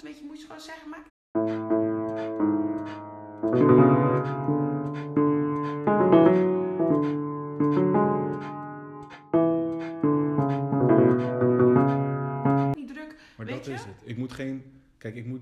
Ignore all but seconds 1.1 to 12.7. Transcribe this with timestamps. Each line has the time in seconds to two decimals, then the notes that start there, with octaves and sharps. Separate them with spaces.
1.35 A2
1.70 A2
2.40 G#2
3.43 A2
3.53 B2
3.61 D3
3.69 B2
3.78 C#3
4.48 D3
5.16 D3
5.87 G#3
6.00 F#3
6.12 E3
6.26 F#3
6.79 E3
6.90 D3
7.60 D3
7.77 F#3
7.94 G#3
9.33 E3
10.03 D3
10.38 C#3
10.72 C#3
10.80 B2
10.89 A2
10.98 B2
11.41 B2
11.59 B2
11.76 C#3
12.45 C#3